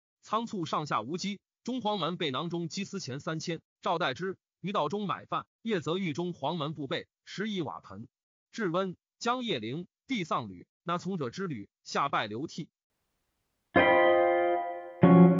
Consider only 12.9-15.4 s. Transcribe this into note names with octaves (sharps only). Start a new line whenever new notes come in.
F4 C5 D#5 G5 B5
F3 F#3 C#4 F#4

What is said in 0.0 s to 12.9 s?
仓促上下无机，中黄门被囊中积私钱三千，赵代之于道中买饭。夜则狱中黄门不备，食以瓦盆。至温，将夜灵，帝丧旅，那从者之旅，下拜流涕。